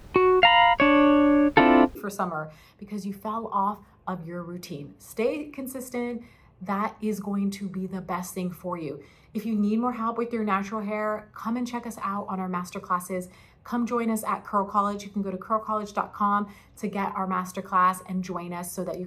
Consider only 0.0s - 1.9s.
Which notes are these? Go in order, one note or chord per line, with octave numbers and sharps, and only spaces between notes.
F#4
F5 A#5 B5
D4 C#5
C4 D4 E4 F4 A4